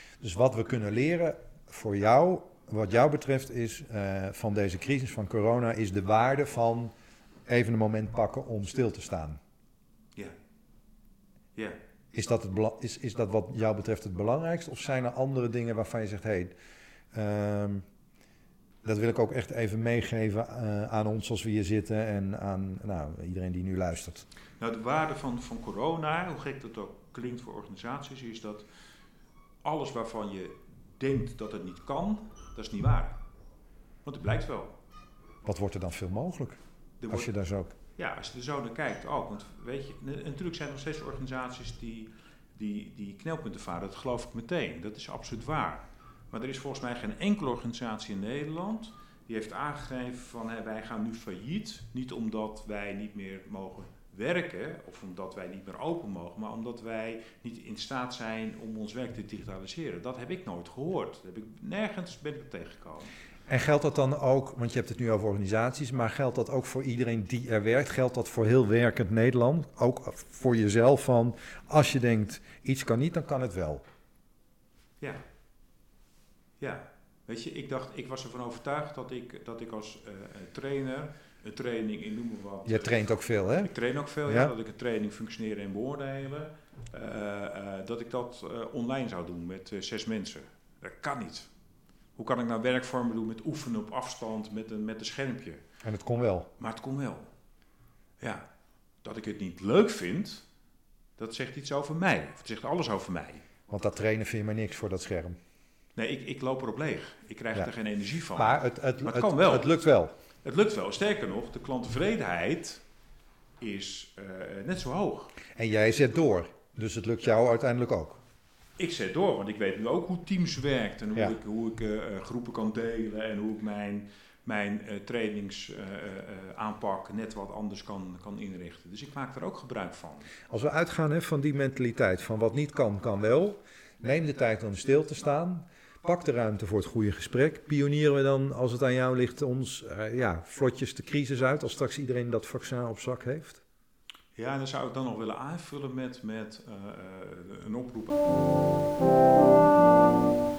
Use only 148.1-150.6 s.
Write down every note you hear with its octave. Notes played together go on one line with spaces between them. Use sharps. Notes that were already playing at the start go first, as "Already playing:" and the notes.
Already playing: D4
G2 D3 F3 C4
C3 E3 G3 C4
D4
A2 F3 B3
D4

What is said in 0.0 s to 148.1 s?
Dus wat we kunnen leren voor jou, wat jou betreft, is eh, van deze crisis van corona, is de waarde van even een moment pakken om stil te staan. Ja. Ja. Is dat, het, is, is dat wat jou betreft het belangrijkste? Of zijn er andere dingen waarvan je zegt, hé, hey, ehm, dat wil ik ook echt even meegeven eh, aan ons als we hier zitten en aan nou, iedereen die nu luistert. Nou, de waarde van, van corona, hoe gek dat ook klinkt voor organisaties, is dat alles waarvan je denkt dat het niet kan, dat is niet waar. Want het blijkt wel. Wat wordt er dan veel mogelijk? Er Als wordt- je daar zo... Ja, als je er zo naar kijkt ook. Want weet je, natuurlijk zijn er nog steeds organisaties die, die, die knelpunten varen. Dat geloof ik meteen. Dat is absoluut waar. Maar er is volgens mij geen enkele organisatie in Nederland die heeft aangegeven van wij gaan nu failliet. Niet omdat wij niet meer mogen werken of omdat wij niet meer open mogen, maar omdat wij niet in staat zijn om ons werk te digitaliseren. Dat heb ik nooit gehoord. Dat heb ik, nergens ben ik tegengekomen. En geldt dat dan ook, want je hebt het nu over organisaties, maar geldt dat ook voor iedereen die er werkt? Geldt dat voor heel werkend Nederland? Ook voor jezelf van, als je denkt, iets kan niet, dan kan het wel. Ja. Ja. Weet je, ik dacht, ik was ervan overtuigd dat ik, dat ik als eh, eh, trainer een training in noem maar wat. Je traint ook veel, hè? Ik train ook veel, ja. Ja. Dat ik een training functioneren en beoordelen. eh, eh, dat ik dat eh, online zou doen met eh, zes mensen. Dat kan niet. Hoe kan ik nou werkvormen doen met oefenen op afstand met een, met een schermpje? En het kon wel. Maar het kon wel. Ja. Dat ik het niet leuk vind, dat zegt iets over mij. Of het zegt alles over mij. Want dat trainen vind je maar niks voor dat scherm. Nee, ik, ik loop erop leeg. Ik krijg Ja. er geen energie van. Maar het, het, Maar het het, kan wel. het lukt wel. Het lukt wel. Sterker nog, de klanttevredenheid is eh, net zo hoog. En jij zet door. Dus het lukt jou uiteindelijk ook. Ik zet door, want ik weet nu ook hoe Teams werkt en hoe Ja. ik, hoe ik eh, eh, groepen kan delen en hoe ik mijn, mijn eh, trainings eh, eh, eh, aanpak net wat anders kan, kan inrichten. Dus ik maak er ook gebruik van. Als we uitgaan hè, van die mentaliteit van wat niet kan, kan wel. Neem de tijd om stil te staan. Pak de ruimte voor het goede gesprek. Pionieren we dan, als het aan jou ligt, ons ja, vlotjes de crisis uit als straks iedereen dat vaccin op zak heeft? Ja, en dan zou ik dan nog willen aanvullen met, met eh, eh, een oproep